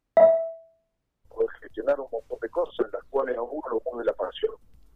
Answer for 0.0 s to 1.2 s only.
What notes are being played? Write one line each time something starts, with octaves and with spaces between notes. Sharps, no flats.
E5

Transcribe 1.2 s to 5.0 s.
poder gestionar un montón de cosas en las cuales a uno lo mueve la pasión.